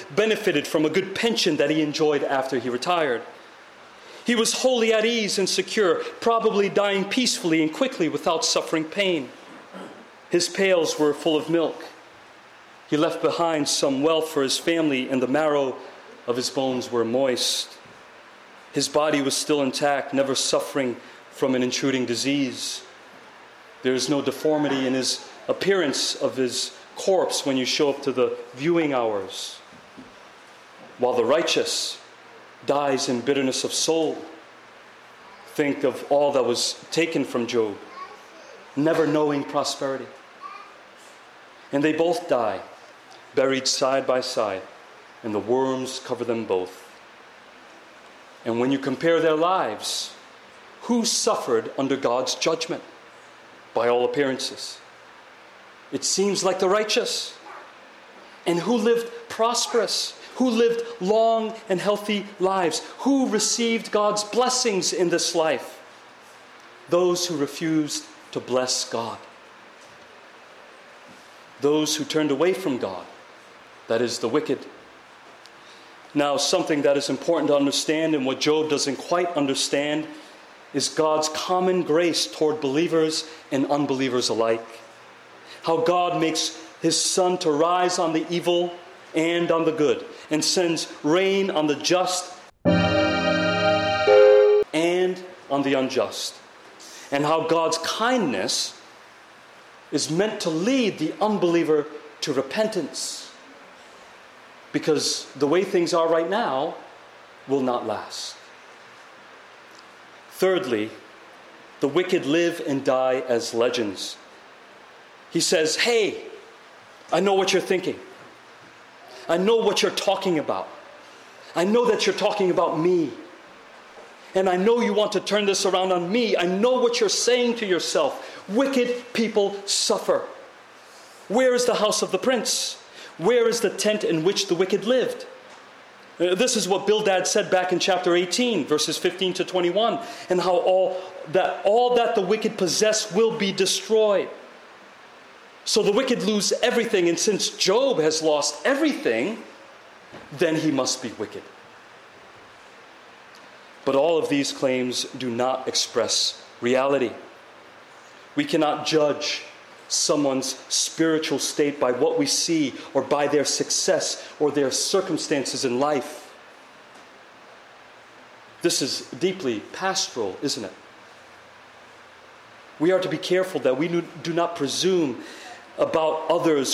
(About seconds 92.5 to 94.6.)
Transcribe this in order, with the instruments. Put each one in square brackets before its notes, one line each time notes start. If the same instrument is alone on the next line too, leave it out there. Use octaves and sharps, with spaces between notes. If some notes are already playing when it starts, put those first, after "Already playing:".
[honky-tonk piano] F2 G#2 D5 [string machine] D#5 G5 F6
[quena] G#4
[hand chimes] G#4 [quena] C5